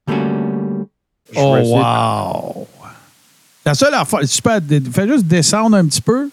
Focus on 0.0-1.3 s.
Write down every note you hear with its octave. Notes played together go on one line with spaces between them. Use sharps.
D3 G3 A3 A#3 C#4 F#4